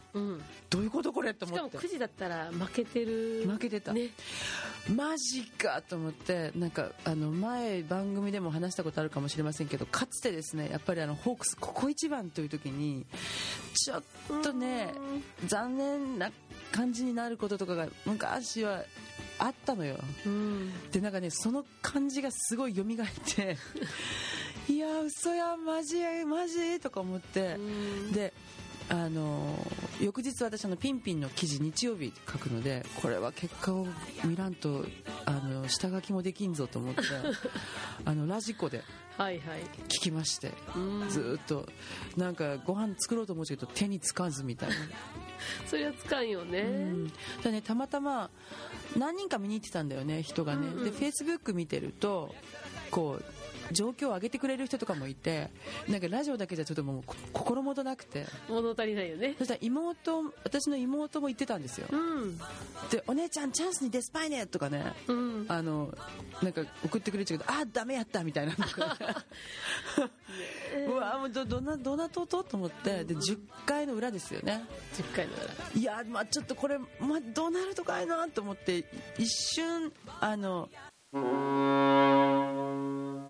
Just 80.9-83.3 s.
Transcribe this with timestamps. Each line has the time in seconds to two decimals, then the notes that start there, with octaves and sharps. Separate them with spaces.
81.14 C#3
81.23 B2
81.31 C#3
82.54 C#3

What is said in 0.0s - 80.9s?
うん、どういうことこれ？としかも思って9時だったら負けてる。負けてた。ね。マジかと思ってなんかあの前番組でも話したことあるかもしれませんけどかつてですねやっぱりあのホークスここ一番という時にちょっとね残念な感じになることとかが昔はあったのよ。うん。でなんかねその感じがすごい蘇っていや嘘やマジマジとか思って。うん。であの翌日私あのピンピンの記事日曜日書くのでこれは結果を見らんとあの下書きもできんぞと思ってあのラジコではいはい。聞きましてうん。ずーっとなんかご飯作ろうと思うけど手につかずみたいな、それはつかんよね、うん。だねたまたま何人か見に行ってたんだよね人がね、うんうん。でフェイスブック見てるとこう状況を上げてくれる人とかもいてなんかラジオだけじゃちょっともうこ心もとなくて。物足りないよね。そしたら妹私の妹も言ってたんですよ。うん。で「お姉ちゃんチャンスにデスパイネ!」とかねうん。あのなんか送ってくれちゃうけど「あダメやった」みたいな。のとか うわもうどどんなどんなととと思ってで10回の裏ですよね。10回の裏。いやまあちょっとこれ、まあ、どうなるとかいなと思って一瞬あの